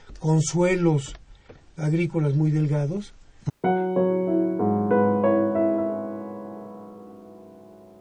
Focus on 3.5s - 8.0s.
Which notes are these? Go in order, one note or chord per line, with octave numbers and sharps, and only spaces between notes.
F#3 F#5
F#3 C#5
E4
G#2
G#2 B4
E4 C#5
E4 E5
E5